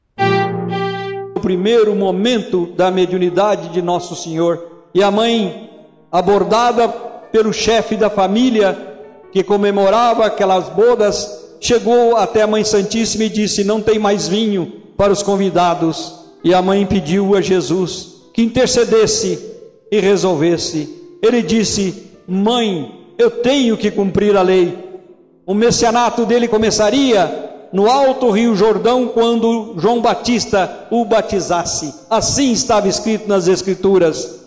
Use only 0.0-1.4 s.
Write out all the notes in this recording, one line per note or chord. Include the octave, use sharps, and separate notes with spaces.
A#2 F3 G#3 G4
G4